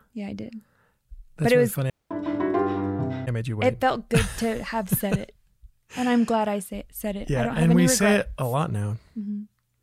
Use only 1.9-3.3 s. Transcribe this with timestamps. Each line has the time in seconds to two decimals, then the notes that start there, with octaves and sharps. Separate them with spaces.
2.11 G#2 D4 E4
2.26 D4 E4
2.33 G#2
2.40 E4 F#4
2.54 G2 F4 G4
2.76 G2
2.99 C3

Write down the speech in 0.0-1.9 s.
Yeah, I did. That's But it really was- funny.